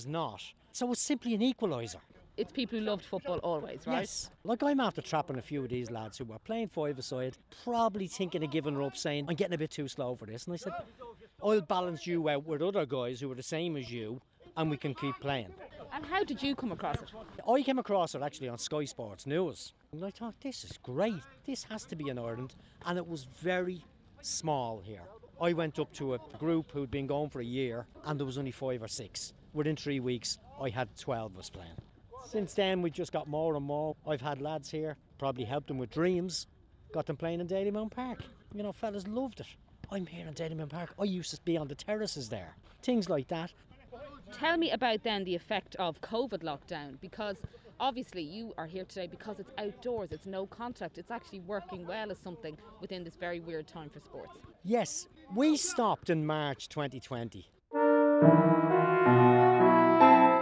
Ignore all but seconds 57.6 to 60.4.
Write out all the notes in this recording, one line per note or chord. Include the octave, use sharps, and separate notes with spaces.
D4 A#4
D#3 E3 E4
F4 F#4
B2
F#3 E4
C4 A5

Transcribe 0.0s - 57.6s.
not. So it's simply an equaliser. It's people who loved football always, right? Yes. Like I'm after trapping a few of these lads who were playing five aside, probably thinking of giving her up, saying, I'm getting a bit too slow for this. And I said, I'll balance you out with other guys who are the same as you and we can keep playing. And how did you come across it? I came across it actually on Sky Sports News. And I thought, this is great. This has to be in Ireland. And it was very small here. I went up to a group who'd been going for a year and there was only five or six. Within three weeks, I had 12 of us playing. Since then, we've just got more and more. I've had lads here, probably helped them with dreams, got them playing in Dalymount Park. You know, fellas loved it. I'm here in Dalymount Park. I used to be on the terraces there. Things like that. Tell me about then the effect of COVID lockdown because obviously you are here today because it's outdoors, it's no contact, it's actually working well as something within this very weird time for sports. Yes, we stopped in March 2020.